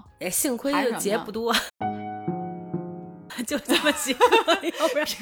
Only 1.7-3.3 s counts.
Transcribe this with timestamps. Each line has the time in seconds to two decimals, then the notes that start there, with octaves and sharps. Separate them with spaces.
1.81 G#2 F#5
2.27 F3
2.73 F3